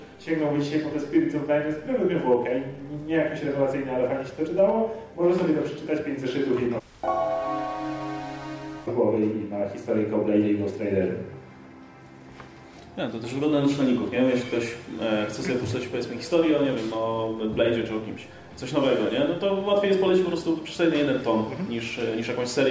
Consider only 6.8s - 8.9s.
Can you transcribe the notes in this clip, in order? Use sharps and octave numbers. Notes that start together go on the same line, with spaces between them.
C#3 D#4 C5 E5 F#5 G#5 C#6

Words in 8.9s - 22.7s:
z głowy i na historię Blade'a i Ghost Rider. Nie, to też wygląda na czytelników, nie? Jeśli ktoś e, chce sobie poczytać powiedzmy historię, o, nie wiem, o Blade'zie czy o kimś, coś nowego, nie? No to łatwiej jest polecić po prostu przeczytać jeden tom, niż, e, niż jakąś serię,